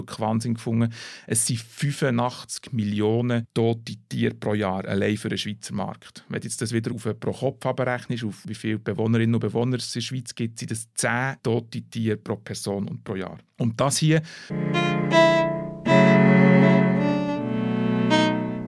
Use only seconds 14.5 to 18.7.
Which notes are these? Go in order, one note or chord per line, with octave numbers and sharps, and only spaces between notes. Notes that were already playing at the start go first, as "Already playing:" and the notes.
Already playing: D3 F3 G#3
F4
E4
C#3 F#3 A3 E4
E4
D4
B2 F#3 A3
D#4